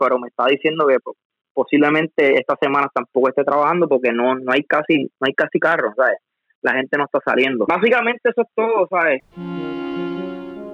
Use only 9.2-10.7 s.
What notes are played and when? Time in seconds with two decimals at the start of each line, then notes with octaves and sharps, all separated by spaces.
9.36 F3 C#4 F4
9.56 D#3
9.76 D#3
9.96 F3
10.10 F3
10.16 F#3
10.56 G#3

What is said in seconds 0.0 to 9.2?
pero me está diciendo que posiblemente esta semana tampoco esté trabajando porque no, no hay casi, no hay casi carros, ¿sabes? La gente no está saliendo. Básicamente eso es todo, ¿sabes?